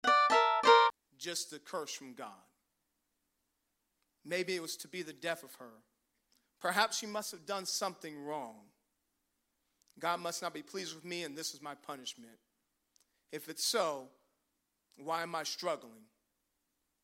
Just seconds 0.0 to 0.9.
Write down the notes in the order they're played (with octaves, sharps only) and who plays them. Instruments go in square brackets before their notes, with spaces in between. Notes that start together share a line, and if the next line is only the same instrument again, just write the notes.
[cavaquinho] D5 F#5
A#4 E5 A5
A#4 C5 D5